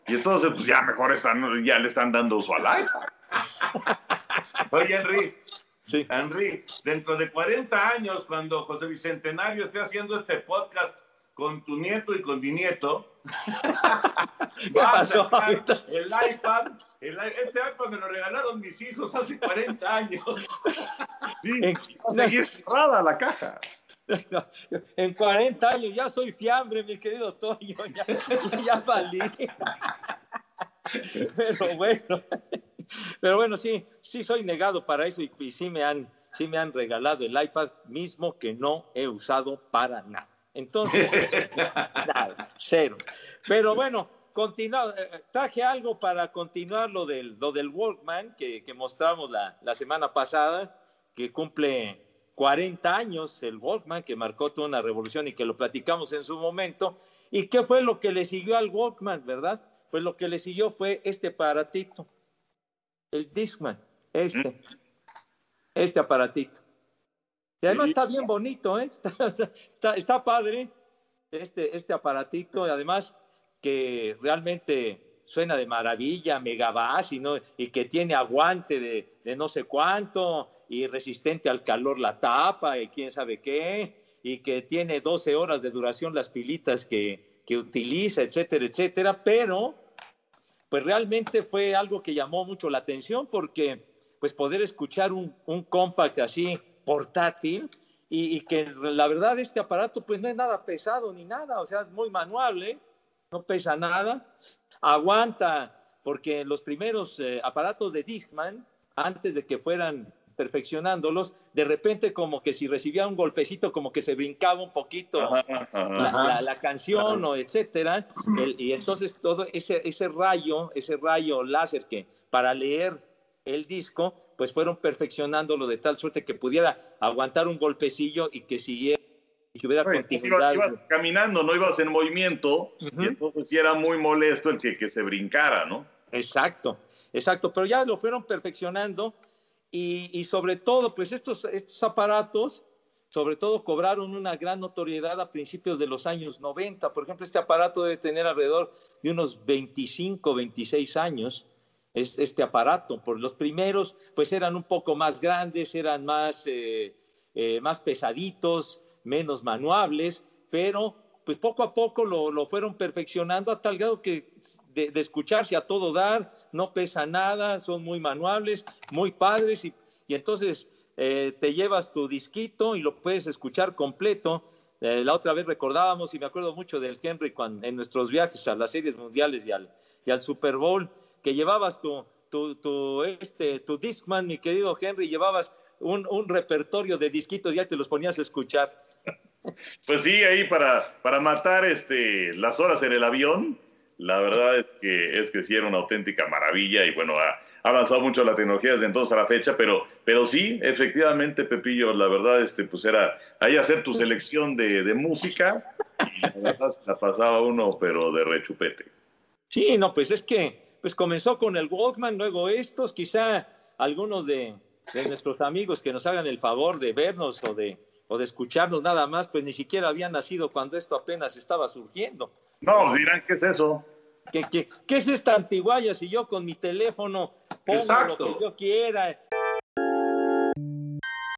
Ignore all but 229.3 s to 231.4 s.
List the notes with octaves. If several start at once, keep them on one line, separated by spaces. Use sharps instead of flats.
A4 B4 E5 G5 A5 D6
C#4 F4 G4 A4 F5 G#5
D3
A#5 C6 G6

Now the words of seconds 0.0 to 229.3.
Y entonces, pues ya mejor están, ya le están dando uso al iPad. Oye, Henry, sí. Henry, dentro de 40 años, cuando José Bicentenario esté haciendo este podcast con tu nieto y con mi nieto, ¿Qué pasó? El iPad, este iPad me lo regalaron mis hijos hace 40 años. Sí, seguir cerrada la caja. En 40 años ya soy fiambre, mi querido Toño, ya, ya valí. Pero bueno, pero bueno, sí, sí soy negado para eso y, sí, me han, sí me han regalado el iPad mismo que no he usado para nada. Entonces, nada, cero. Pero bueno, continúa, eh, traje algo para continuar lo del, lo del Walkman que, que mostramos la, la semana pasada, que cumple 40 años el Walkman, que marcó toda una revolución y que lo platicamos en su momento. ¿Y qué fue lo que le siguió al Walkman, verdad? Pues lo que le siguió fue este aparatito, el Discman, este, este aparatito. Y además está bien bonito, ¿eh? está, está, padre este, este aparatito, y además que realmente suena de maravilla, megabass y, no, y que tiene aguante de, de no sé cuánto, y resistente al calor la tapa y quién sabe qué, y que tiene 12 horas de duración las pilitas que, que utiliza, etcétera, etcétera, pero pues realmente fue algo que llamó mucho la atención porque pues poder escuchar un, un compact así portátil y, y, que la verdad este aparato pues no es nada pesado ni nada, o sea, es muy manual, no pesa nada, aguanta, porque los primeros eh, aparatos de Discman, antes de que fueran perfeccionándolos, de repente como que si recibía un golpecito, como que se brincaba un poquito la, canción o etcétera, y entonces todo ese, ese rayo, ese rayo láser que para leer el disco, pues fueron perfeccionándolo de tal suerte que pudiera aguantar un golpecillo y que siguiera y que hubiera continuidad. Ibas, caminando, no ibas en movimiento, y entonces sí era muy molesto el que, que se brincara, ¿no? Exacto, exacto, pero ya lo fueron perfeccionando y, sobre todo, pues estos, estos aparatos, sobre todo, cobraron una gran notoriedad a principios de los años 90. Por ejemplo, este aparato debe tener alrededor de unos 25, 26 años. Es este aparato, por los primeros, pues eran un poco más grandes, eran más, eh, eh, más pesaditos, menos manuables, pero pues poco a poco lo, lo fueron perfeccionando a tal grado que de, escucharse a todo dar, no pesa nada, son muy manuables, muy padres y, entonces eh, te llevas tu disquito y lo puedes escuchar completo. Eh, la otra vez recordábamos y me acuerdo mucho del Henry cuando, en nuestros viajes a las series mundiales y al, y al Super Bowl, que llevabas tu, tu, tu, este, tu Discman, mi querido Henry, llevabas un, un repertorio de disquitos, ya te los ponías a escuchar. Pues sí, ahí para, para matar este, las horas en el avión, la verdad es que, es que sí era una auténtica maravilla y bueno, ha, avanzado mucho la tecnología desde entonces a la fecha, pero, pero sí, efectivamente, Pepillo, la verdad, este, pues era ahí hacer tu selección de, de música y la verdad la pasaba uno, pero de rechupete. Sí, no, pues es que pues comenzó con el Walkman, luego estos, quizá algunos de, de nuestros amigos que nos hagan el favor de vernos o de, o de escucharnos nada más, pues ni siquiera habían nacido cuando esto apenas estaba surgiendo. No, dirán, ¿qué es eso? ¿Qué, qué, qué es esta antiguaya si yo con mi teléfono pongo lo que yo quiera?